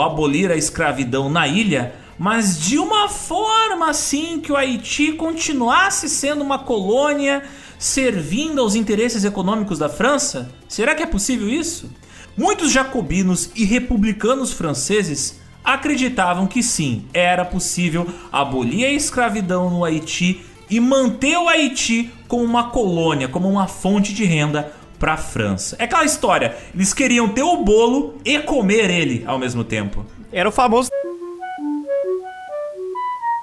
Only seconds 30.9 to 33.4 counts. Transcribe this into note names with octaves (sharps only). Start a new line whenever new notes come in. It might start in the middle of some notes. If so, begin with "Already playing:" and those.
C#5
F4
F4
F#5
D4
C#5
F#4
F#5
D5
F#4
B5
A#5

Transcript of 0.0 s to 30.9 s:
abolir a escravidão na ilha, mas de uma forma assim que o Haiti continuasse sendo uma colônia servindo aos interesses econômicos da França? Será que é possível isso? Muitos jacobinos e republicanos franceses acreditavam que sim, era possível abolir a escravidão no Haiti e manter o Haiti como uma colônia, como uma fonte de renda para a França. É aquela história, eles queriam ter o bolo e comer ele ao mesmo tempo. Era o famoso